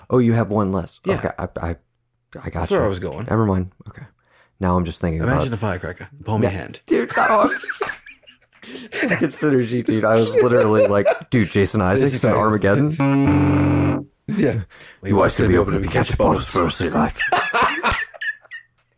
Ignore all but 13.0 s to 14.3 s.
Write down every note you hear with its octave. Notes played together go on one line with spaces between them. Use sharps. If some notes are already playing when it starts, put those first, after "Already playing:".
Already playing: C#3 C#4
F#2 C#3 D4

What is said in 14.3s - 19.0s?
Yeah. Your wife's gonna be able to catch bottles for the rest of your life.